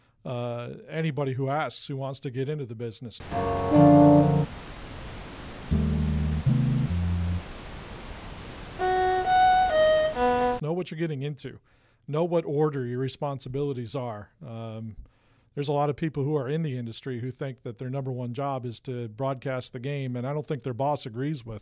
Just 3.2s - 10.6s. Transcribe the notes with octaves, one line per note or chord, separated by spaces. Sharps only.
C#2 F#2
F#2 D3 F3 D4
D#2 G3 A3
C3 D#3 A3 B3
F2
F#4
F#5
D#5
B3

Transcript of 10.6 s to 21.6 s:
Know what you're getting into. Know what order your responsibilities are. Um, there's a lot of people who are in the industry who think that their number one job is to broadcast the game, and I don't think their boss agrees with